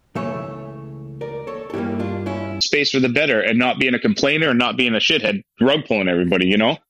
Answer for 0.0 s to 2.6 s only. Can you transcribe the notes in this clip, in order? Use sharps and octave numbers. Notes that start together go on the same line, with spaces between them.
C#2 C#3 E3 A3 C#5 E5
A#4 D5
A4 C#5
A4
G2 E3 G3 A#3 E4 G4
D4 F4
C#4 E4